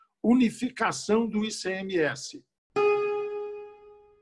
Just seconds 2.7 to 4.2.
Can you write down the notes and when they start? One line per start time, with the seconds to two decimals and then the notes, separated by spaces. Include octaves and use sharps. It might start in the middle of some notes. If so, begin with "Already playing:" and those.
2.76 G#4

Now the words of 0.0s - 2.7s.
unificação do ICMS.